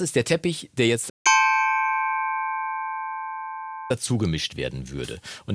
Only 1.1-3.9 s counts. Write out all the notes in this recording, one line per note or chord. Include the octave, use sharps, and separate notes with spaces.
A5 C6 G6 C#7 D7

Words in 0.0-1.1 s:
ist der Teppich, der jetzt